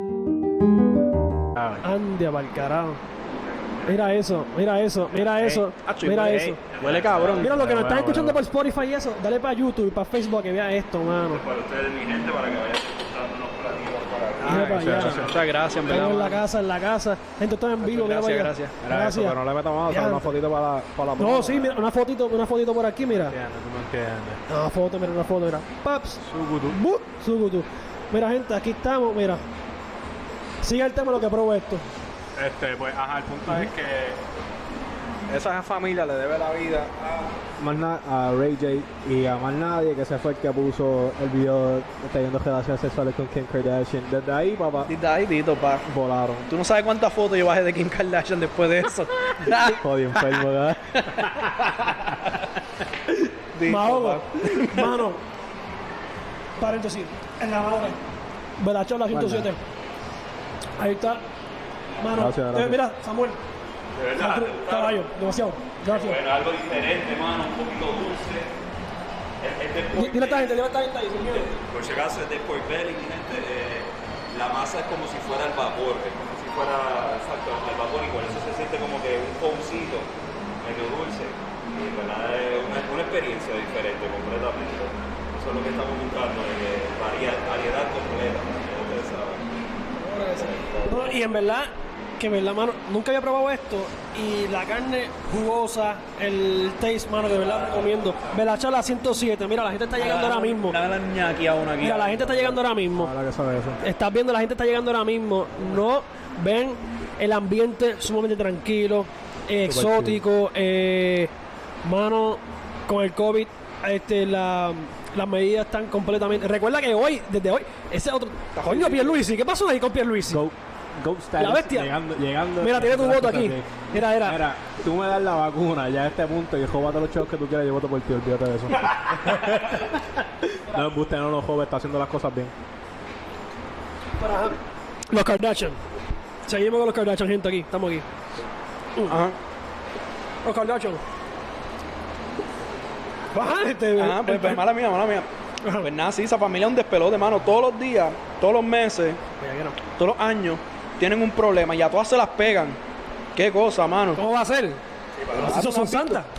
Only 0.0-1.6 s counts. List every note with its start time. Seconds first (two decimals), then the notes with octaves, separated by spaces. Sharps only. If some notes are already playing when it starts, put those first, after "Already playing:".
Already playing: G3
0.09 A#3
0.26 D#4
0.43 G4
0.60 G#3
0.78 B3
0.95 D4
1.13 D#2
1.30 D#2